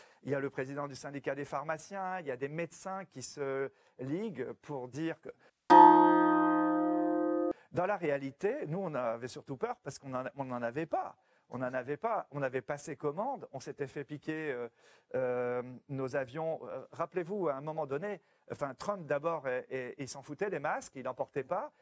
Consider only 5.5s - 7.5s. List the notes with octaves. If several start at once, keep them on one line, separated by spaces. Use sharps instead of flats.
F3 D#4